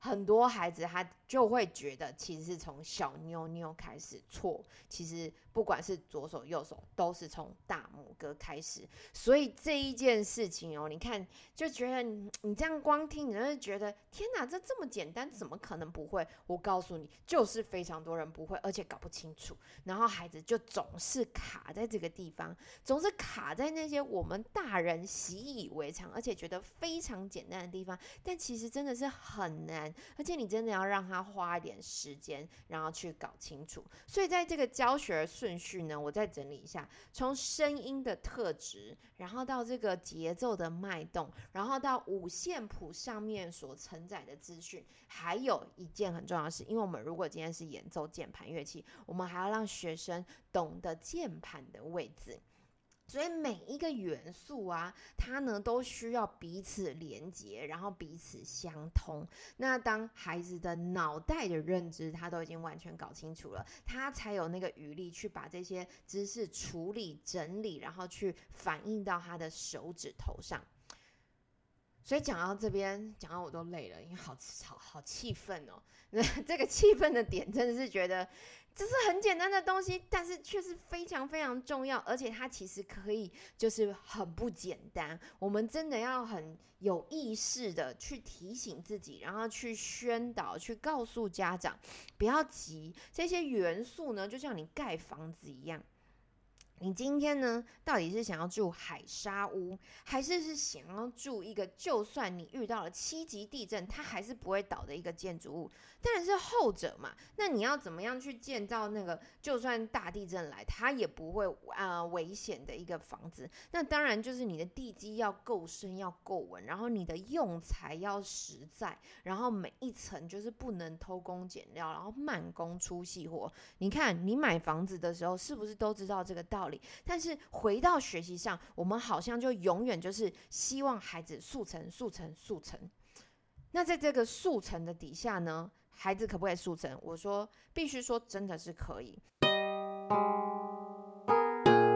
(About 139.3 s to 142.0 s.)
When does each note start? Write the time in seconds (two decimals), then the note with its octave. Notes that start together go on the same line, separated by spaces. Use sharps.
139.42 G3 D#5
140.10 G3 G#3
141.28 B3 G#4 A#4
141.66 A#2 G#4 G5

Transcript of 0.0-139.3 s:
很多孩子他就会觉得，其实是从小妞妞开始错。其实不管是左手右手，都是从大拇哥开始。所以这一件事情哦，你看就觉得你这样光听，你就会觉得天哪，这这么简单，怎么可能不会？我告诉你，就是非常多人不会，而且搞不清楚。然后孩子就总是卡在这个地方，总是卡在那些我们大人习以为常，而且觉得非常简单的地方。但其实真的是很难。而且你真的要让他花一点时间，然后去搞清楚。所以在这个教学顺序呢，我再整理一下：从声音的特质，然后到这个节奏的脉动，然后到五线谱上面所承载的资讯。还有一件很重要的事，因为我们如果今天是演奏键盘乐器，我们还要让学生懂得键盘的位置。所以每一个元素啊，它呢都需要彼此连接，然后彼此相通。那当孩子的脑袋的认知他都已经完全搞清楚了，他才有那个余力去把这些知识处理、整理，然后去反映到他的手指头上。所以讲到这边，讲到我都累了，因为好好好气愤哦。那 这个气愤的点，真的是觉得这是很简单的东西，但是却是非常非常重要，而且它其实可以就是很不简单。我们真的要很有意识的去提醒自己，然后去宣导，去告诉家长，不要急。这些元素呢，就像你盖房子一样。你今天呢，到底是想要住海沙屋，还是是想要住一个就算你遇到了七级地震，它还是不会倒的一个建筑物？当然是后者嘛。那你要怎么样去建造那个就算大地震来，它也不会啊危险的一个房子？那当然就是你的地基要够深，要够稳，然后你的用材要实在，然后每一层就是不能偷工减料，然后慢工出细活。你看，你买房子的时候是不是都知道这个道理？但是回到学习上，我们好像就永远就是希望孩子速成、速成、速成。那在这个速成的底下呢，孩子可不可以速成？我说必须说，真的是可以。